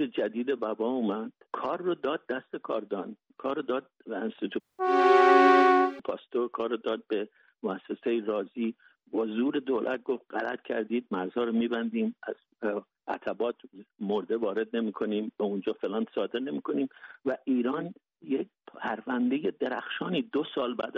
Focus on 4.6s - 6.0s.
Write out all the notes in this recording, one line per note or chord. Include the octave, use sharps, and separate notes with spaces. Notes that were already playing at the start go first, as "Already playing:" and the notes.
C#4 F#4 G4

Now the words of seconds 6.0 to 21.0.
پاستور کار داد به مؤسسه رازی. با زور دولت گفت غلط کردید مرزها رو میبندیم. از عتبات مرده وارد نمی کنیم به اونجا فلان صادر نمی کنیم و ایران یک پرونده درخشانی دو سال بعد